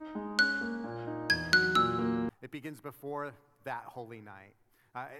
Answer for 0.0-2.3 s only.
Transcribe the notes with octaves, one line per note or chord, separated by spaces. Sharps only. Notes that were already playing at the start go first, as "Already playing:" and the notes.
Already playing: D#4
G#3
C#4 F#6
A#3
A#2
D#4
E2 G#6
F#3 F#6
A#2 E6
A#3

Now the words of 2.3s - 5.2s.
it begins before that holy night. Uh,